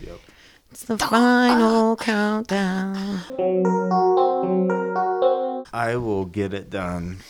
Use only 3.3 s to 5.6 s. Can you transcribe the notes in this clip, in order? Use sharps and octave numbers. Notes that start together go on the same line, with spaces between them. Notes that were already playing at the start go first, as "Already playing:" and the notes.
Already playing: C4
F#3
A#4
F#4
C4
F#3
A#4
F#4
C4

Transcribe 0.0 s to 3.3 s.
Yep. It's the final countdown.